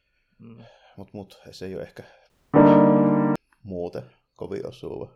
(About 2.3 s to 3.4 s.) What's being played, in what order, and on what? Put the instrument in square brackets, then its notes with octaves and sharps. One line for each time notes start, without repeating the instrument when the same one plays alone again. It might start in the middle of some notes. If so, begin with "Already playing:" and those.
[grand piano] D3 G3 A#3 D#4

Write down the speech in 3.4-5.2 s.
muuten kovin osuva.